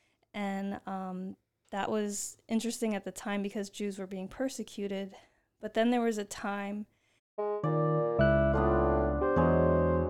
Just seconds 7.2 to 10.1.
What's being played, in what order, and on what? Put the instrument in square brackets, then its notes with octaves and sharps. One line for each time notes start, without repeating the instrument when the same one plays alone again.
[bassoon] G#3
[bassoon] A#2 [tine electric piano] D#3 [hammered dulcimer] D5
[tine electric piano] C#2 F#6 [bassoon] E4
[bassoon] A2 [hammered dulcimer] B3 D4 F4
[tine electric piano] G4 [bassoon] C5
[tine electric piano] E2 [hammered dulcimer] F#3 G#3